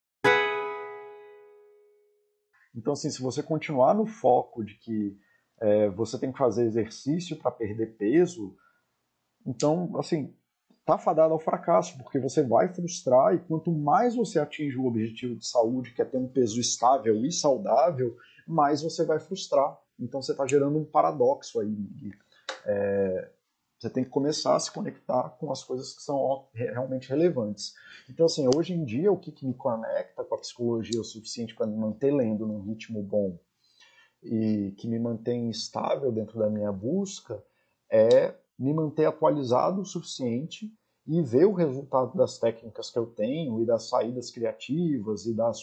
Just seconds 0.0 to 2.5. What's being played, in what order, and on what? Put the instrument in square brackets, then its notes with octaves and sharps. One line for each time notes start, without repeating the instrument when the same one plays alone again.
[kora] G#4 B4 E5 F#5